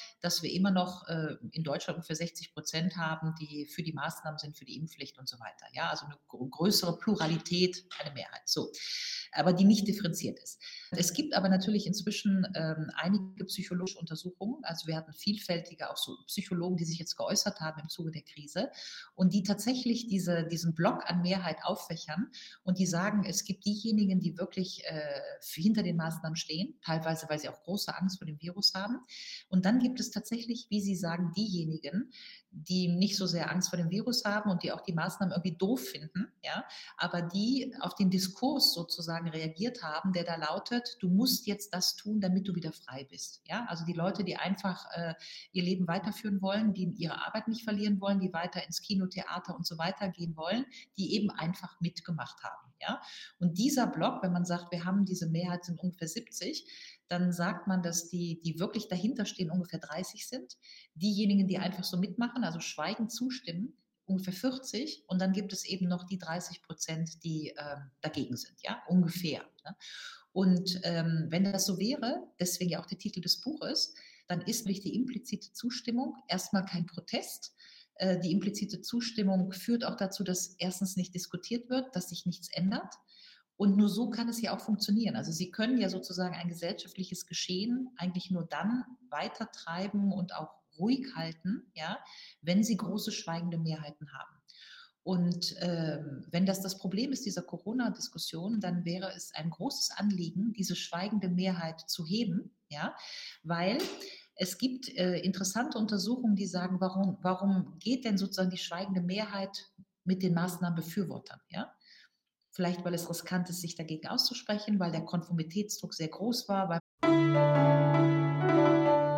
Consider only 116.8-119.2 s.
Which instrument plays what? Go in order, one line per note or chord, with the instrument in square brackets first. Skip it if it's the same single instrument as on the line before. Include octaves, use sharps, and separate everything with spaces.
[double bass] D3 [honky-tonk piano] E4
[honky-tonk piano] D4
C#4
D4
E4
F#4
E4
D4
E4
[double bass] D3 [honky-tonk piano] D4